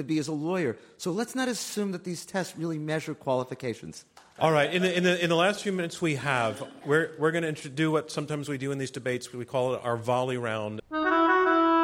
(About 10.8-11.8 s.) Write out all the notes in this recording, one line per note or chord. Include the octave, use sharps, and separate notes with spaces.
D#4
F#4
E4
F#4
E4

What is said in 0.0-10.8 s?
be as a lawyer. So let's not assume that these tests really measure qualifications. All right. In the, in the, in the last few minutes we have, we're, we're going to do what sometimes we do in these debates. We call it our volley round.